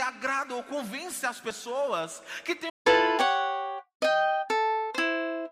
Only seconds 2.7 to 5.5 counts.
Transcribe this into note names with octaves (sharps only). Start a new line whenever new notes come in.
E4 F4 A4 B4
G4 C#5 F#5
D#5 G5
A4
E4 C5